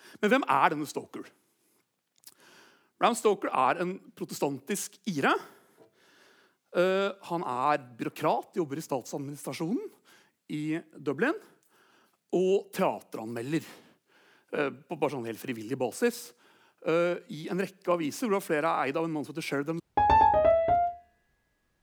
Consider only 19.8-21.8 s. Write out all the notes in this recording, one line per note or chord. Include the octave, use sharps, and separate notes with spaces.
G#5
A5
G#5
D#5
E5
F5